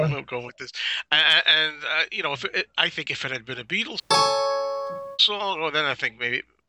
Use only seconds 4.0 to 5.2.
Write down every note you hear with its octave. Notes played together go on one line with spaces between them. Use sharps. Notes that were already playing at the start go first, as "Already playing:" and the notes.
A4 C#5 G#5